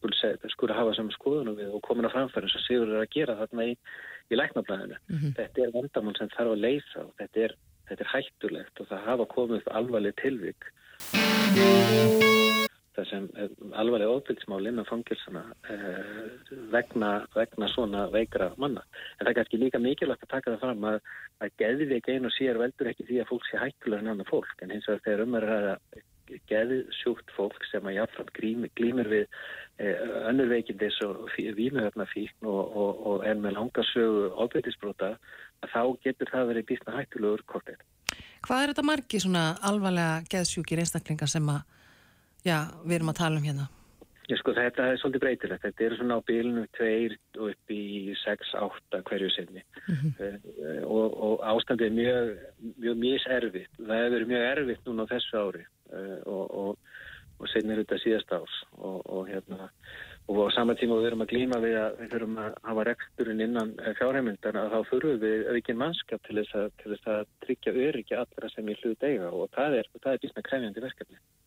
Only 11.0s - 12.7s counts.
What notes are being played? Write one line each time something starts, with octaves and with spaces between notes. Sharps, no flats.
G3 A3
A#2 G3
A3
C#5